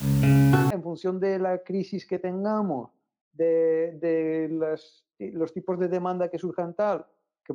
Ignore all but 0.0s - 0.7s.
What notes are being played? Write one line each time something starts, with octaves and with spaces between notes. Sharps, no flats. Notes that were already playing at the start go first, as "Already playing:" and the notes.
Already playing: C#2
C#3
B2 F#4 A4